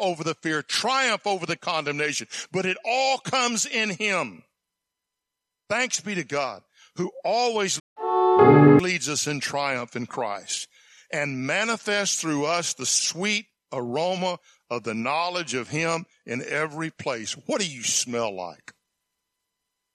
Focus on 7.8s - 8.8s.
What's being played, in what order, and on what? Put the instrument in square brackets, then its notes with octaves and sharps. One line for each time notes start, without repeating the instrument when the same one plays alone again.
[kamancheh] F#4 A4
[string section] B2 D3 G3 [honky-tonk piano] G#4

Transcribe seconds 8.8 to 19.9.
leads us in triumph in Christ and manifests through us the sweet aroma of the knowledge of Him in every place. What do you smell like?